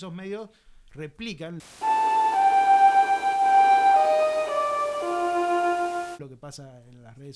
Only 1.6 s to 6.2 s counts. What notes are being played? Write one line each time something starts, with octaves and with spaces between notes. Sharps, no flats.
A5
G5
G5
D#5
D5
F4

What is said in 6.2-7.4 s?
lo que pasa en las redes